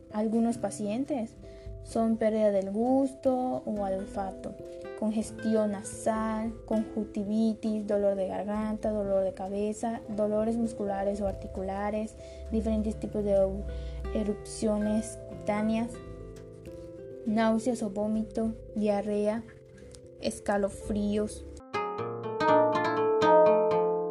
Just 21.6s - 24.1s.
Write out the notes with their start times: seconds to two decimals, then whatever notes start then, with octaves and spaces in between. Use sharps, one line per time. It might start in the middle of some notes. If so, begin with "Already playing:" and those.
Already playing: C4
21.73 F#3 G#4
21.98 A#2
22.23 A3
22.40 D#4
22.48 A#2 D4
22.72 A3 F4
22.84 E4
22.97 A3
23.21 F3 D#4
23.46 A3
23.71 F3